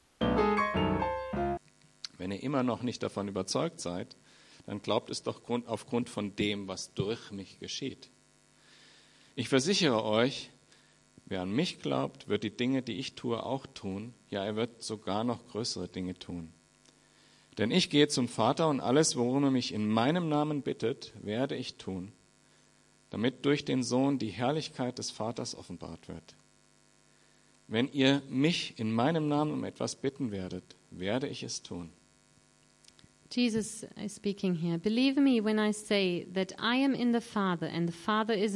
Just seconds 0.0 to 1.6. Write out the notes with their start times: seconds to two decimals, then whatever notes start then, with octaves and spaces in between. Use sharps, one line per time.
0.21 B1 A2 B3 D4 G7
0.37 G#3 G#4 A4
0.57 D#5 C6 C#6 G#6 C#7
0.74 C2 F#2 D#3 A4 F7
1.00 C5 A5
1.33 C#2 F4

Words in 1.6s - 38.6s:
Wenn ihr immer noch nicht davon überzeugt seid, dann glaubt es doch grund- aufgrund von dem, was durch mich geschieht. Ich versichere euch, wer an mich glaubt, wird die Dinge, die ich tue, auch tun. Ja, er wird sogar noch größere Dinge tun. Denn ich gehe zum Vater und alles, worum er mich in meinem Namen bittet, werde ich tun, damit durch den Sohn die Herrlichkeit des Vaters offenbart wird. Wenn ihr mich in meinem Namen um etwas bitten werdet, werde ich es tun. Jesus is speaking here. Believe me when I say that I am in the Father and the Father is